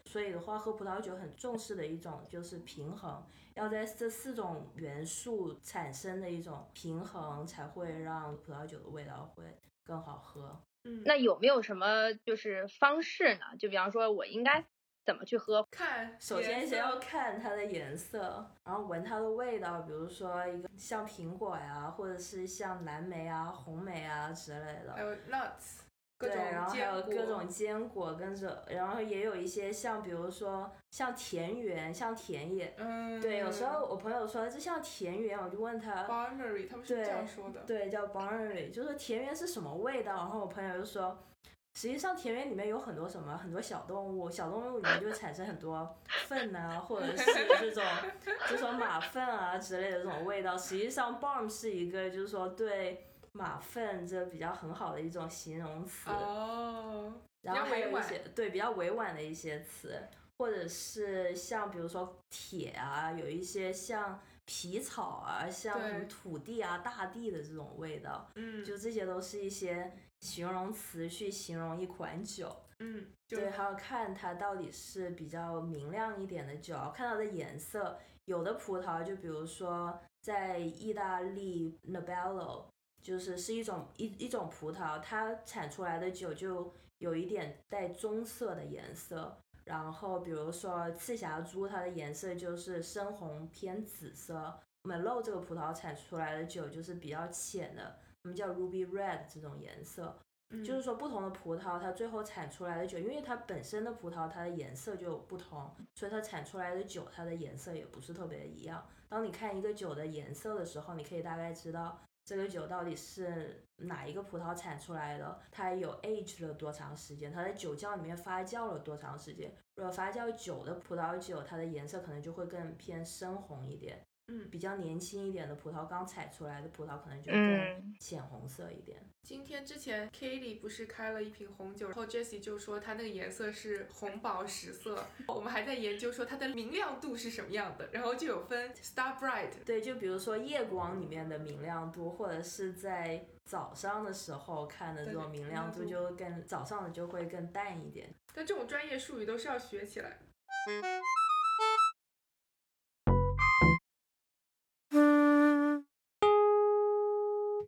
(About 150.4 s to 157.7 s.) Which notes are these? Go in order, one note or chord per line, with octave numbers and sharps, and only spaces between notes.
G5
G#3
F#4
C6
E6
D#6
E6
A4
E6
F#1 B4 B5
C6 D6 D#6
D2 E3
D4
G#4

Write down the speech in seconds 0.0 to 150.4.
所以的话，喝葡萄酒很重视的一种就是平衡，要在这四种元素产生的一种平衡，才会让葡萄酒的味道会更好喝。嗯，那有没有什么就是方式呢？就比方说，我应该。怎么去喝？看，首先先要看它的颜色，然后闻它的味道，比如说一个像苹果呀，或者是像蓝莓啊、红莓啊之类的。还有 nuts，对，然后还有各种坚果跟着，然后也有一些像比如说像田园，像田野。嗯。对，有时候我朋友说这像田园，我就问他。Barnery，他们是这样说的。对，叫 Barnery，就是田园是什么味道？然后我朋友就说。实际上，田园里面有很多什么，很多小动物，小动物里面就会产生很多粪啊，或者是这种，就说马粪啊之类的这种味道。实际上，barm 是一个，就是说对马粪这比较很好的一种形容词。哦。然后还有一些对比较委婉的一些词，或者是像比如说铁啊，有一些像皮草啊，像什么土地啊、大地的这种味道。嗯。就这些都是一些。形容词去形容一款酒，嗯，对，还要看它到底是比较明亮一点的酒，看它的颜色。有的葡萄，就比如说在意大利 Nebbiolo，就是是一种一一种葡萄，它产出来的酒就有一点带棕色的颜色。然后比如说赤霞珠，它的颜色就是深红偏紫色。Merlot 这个葡萄产出来的酒就是比较浅的。我们叫 ruby red 这种颜色，就是说不同的葡萄它最后产出来的酒，因为它本身的葡萄它的颜色就不同，所以它产出来的酒它的颜色也不是特别一样。当你看一个酒的颜色的时候，你可以大概知道这个酒到底是哪一个葡萄产出来的，它有 age 了多长时间，它在酒窖里面发酵了多长时间。如果发酵久的葡萄酒，它的颜色可能就会更偏深红一点。嗯，比较年轻一点的葡萄，刚采出来的葡萄可能就更浅红色一点。今天之前 k a t i e 不是开了一瓶红酒，然后 Jessie 就说它那个颜色是红宝石色。我们还在研究说它的明亮度是什么样的，然后就有分 Star Bright。对，就比如说夜光里面的明亮度，或者是在早上的时候看的这种明亮度，就更早上的就会更淡一点。但这种专业术语都是要学起来。